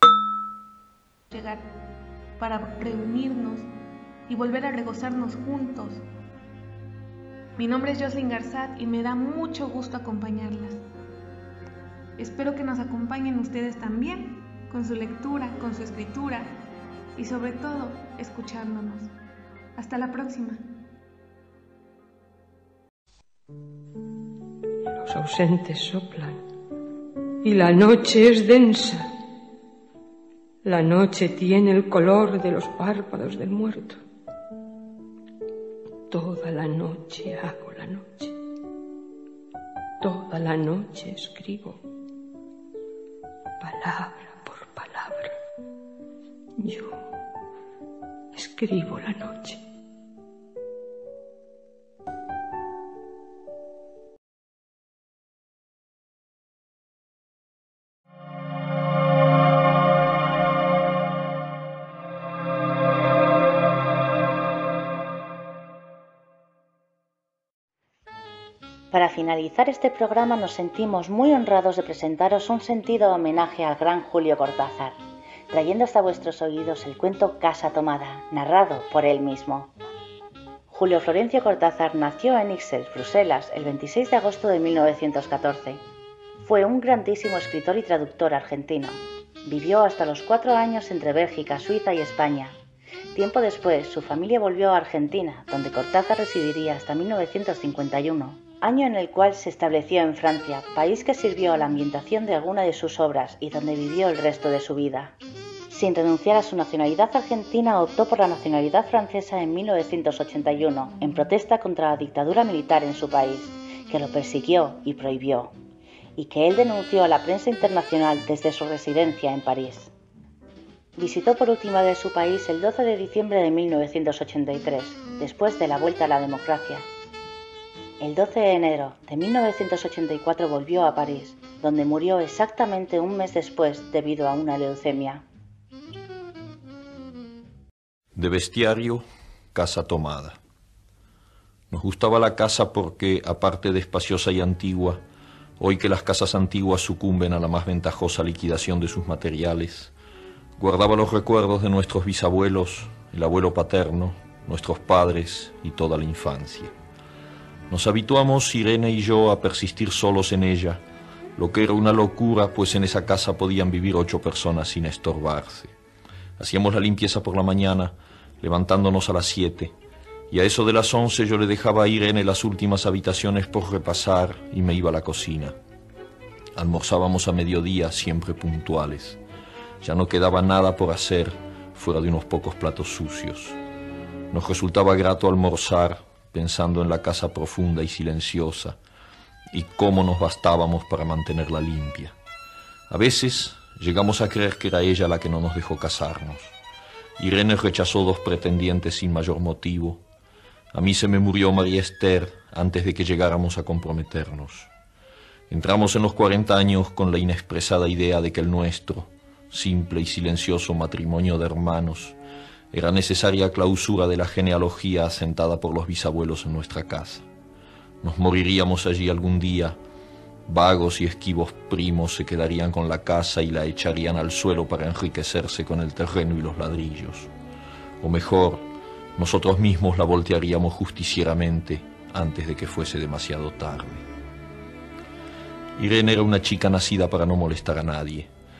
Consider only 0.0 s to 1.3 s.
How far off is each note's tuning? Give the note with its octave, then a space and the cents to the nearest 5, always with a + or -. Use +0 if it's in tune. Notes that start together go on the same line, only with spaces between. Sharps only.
E6 -15